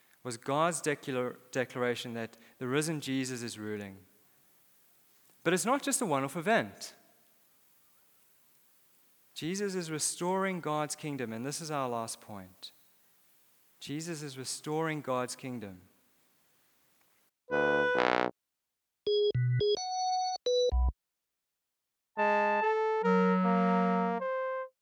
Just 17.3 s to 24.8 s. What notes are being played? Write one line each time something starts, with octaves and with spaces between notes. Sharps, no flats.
D2 B4
B1
G#4
B2
G#4
F#5
B4
B1
G#3 A5
A4
F#3 A#4
A#3
C5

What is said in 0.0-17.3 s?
was God's declar- declaration that the risen Jesus is ruling. But it's not just a one off event. Jesus is restoring God's kingdom, and this is our last point. Jesus is restoring God's kingdom.